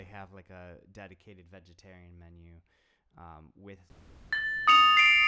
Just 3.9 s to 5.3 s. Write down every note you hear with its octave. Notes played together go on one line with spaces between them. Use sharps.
A6
D#6 C#7 F7
C7 D7